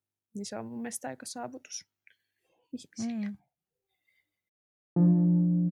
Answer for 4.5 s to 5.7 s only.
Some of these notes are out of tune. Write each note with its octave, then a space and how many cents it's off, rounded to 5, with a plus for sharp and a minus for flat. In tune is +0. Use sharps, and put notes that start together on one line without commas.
F3 +0 D4 +10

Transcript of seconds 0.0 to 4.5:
niin se on mun mielestä aika saavutus ihmisille. Hmm.